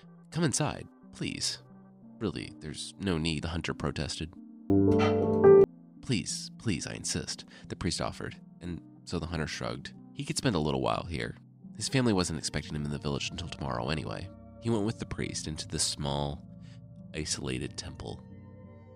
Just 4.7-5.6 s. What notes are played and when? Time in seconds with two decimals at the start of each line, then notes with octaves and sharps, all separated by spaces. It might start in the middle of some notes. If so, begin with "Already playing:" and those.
Already playing: G2
4.87 A3
5.22 A3
5.44 G4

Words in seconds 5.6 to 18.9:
Please, please, I insist, the priest offered, and so the hunter shrugged. He could spend a little while here. His family wasn't expecting him in the village until tomorrow anyway. He went with the priest into the small, isolated temple.